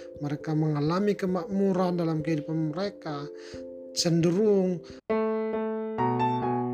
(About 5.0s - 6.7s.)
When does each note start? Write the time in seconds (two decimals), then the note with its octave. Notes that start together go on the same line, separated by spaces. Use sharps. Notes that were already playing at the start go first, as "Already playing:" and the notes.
5.10 A3
5.53 A3
5.98 B2 A#5
6.20 A5
6.42 B2 G#5